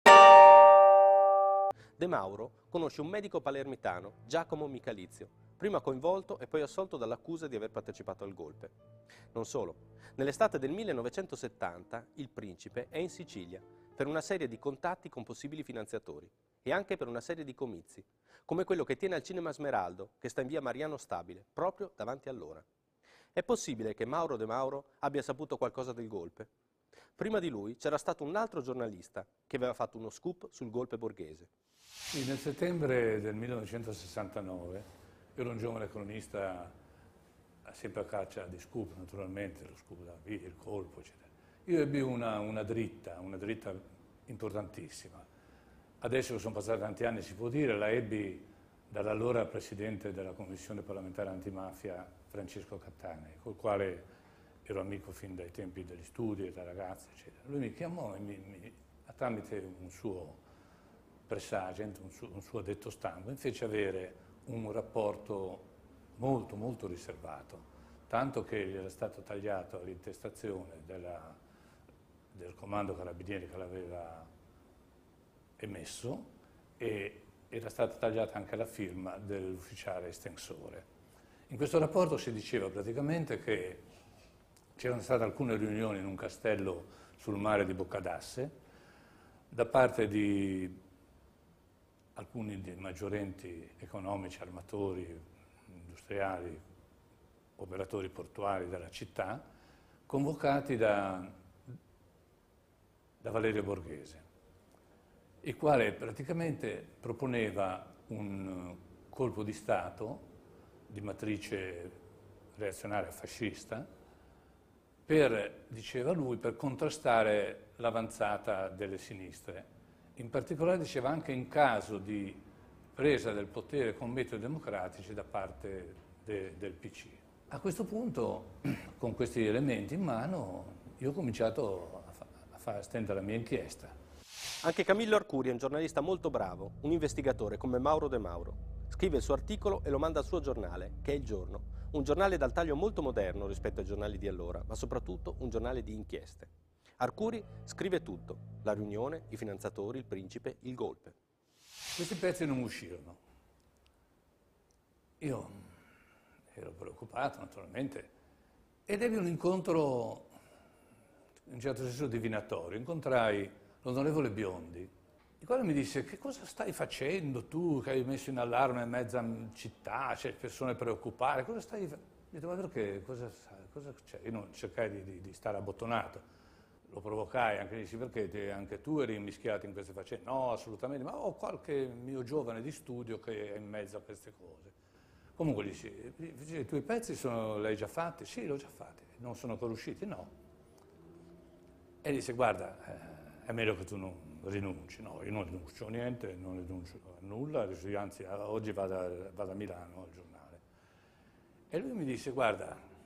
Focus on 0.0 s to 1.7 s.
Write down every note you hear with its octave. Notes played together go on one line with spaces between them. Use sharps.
G4 A#4 D5 A#5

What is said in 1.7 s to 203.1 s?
De Mauro conosce un medico palermitano, Giacomo Michalizio, prima coinvolto e poi assolto dall'accusa di aver partecipato al golpe. Non solo, nell'estate del 1970 il principe è in Sicilia per una serie di contatti con possibili finanziatori e anche per una serie di comizi, come quello che tiene al Cinema Smeraldo, che sta in via Mariano Stabile, proprio davanti a loro. È possibile che Mauro De Mauro abbia saputo qualcosa del golpe? Prima di lui c'era stato un altro giornalista che aveva fatto uno scoop sul golpe borghese. Sì, nel settembre del 1969 ero un giovane cronista sempre a caccia di scoop, naturalmente, lo scoop da via, il colpo, eccetera. Io ebbi una, una dritta, una dritta importantissima. Adesso che sono passati tanti anni si può dire, la ebbi dall'allora presidente della Commissione parlamentare antimafia Francesco Cattani, col quale ero amico fin dai tempi degli studi, da ragazzo, eccetera. Lui mi chiamò e mi, mi, tramite un suo pressagent, un suo, un suo detto stampa, fece avere un rapporto molto, molto riservato, tanto che gli era stato tagliato l'intestazione del comando carabinieri che l'aveva emesso e era stata tagliata anche la firma dell'ufficiale estensore. In questo rapporto si diceva praticamente che c'erano state alcune riunioni in un castello sul mare di Boccadasse da parte di alcuni dei maggiorenti economici, armatori, industriali, operatori portuali della città, convocati da, da Valerio Borghese, il quale praticamente proponeva un colpo di Stato di matrice reazionaria fascista per, diceva lui, per contrastare l'avanzata delle sinistre in particolare diceva anche in caso di presa del potere con metodi democratici da parte de, del PC. A questo punto, con questi elementi in mano, io ho cominciato a, fa, a far stendere la mia inchiesta. Anche Camillo Arcuri è un giornalista molto bravo, un investigatore come Mauro De Mauro. Scrive il suo articolo e lo manda al suo giornale, che è Il Giorno, un giornale dal taglio molto moderno rispetto ai giornali di allora, ma soprattutto un giornale di inchieste. Arcuri scrive tutto, la riunione, i finanziatori, il principe, il golpe. Questi pezzi non uscirono. Io ero preoccupato naturalmente ed ebbi un incontro in un certo senso divinatorio. Incontrai l'onorevole Biondi, il quale mi disse che cosa stai facendo tu che hai messo in allarme mezza città, c'è persone preoccupate, cosa stai facendo? Mi detto, ma perché? Cosa, cosa c'è? Io non cercai di, di, di stare abbottonato lo provocai anche lì, perché te, anche tu eri immischiato in queste faccende? No, assolutamente, ma ho qualche mio giovane di studio che è in mezzo a queste cose. Comunque gli dici, i tuoi pezzi sono, hai già fatti? Sì, li ho già fatti. Non sono ancora usciti? No. E disse, guarda, eh, è meglio che tu non rinunci. No, io non rinuncio a niente, non rinuncio a nulla, anzi oggi vado vado a Milano al giornale. E lui mi disse, guarda,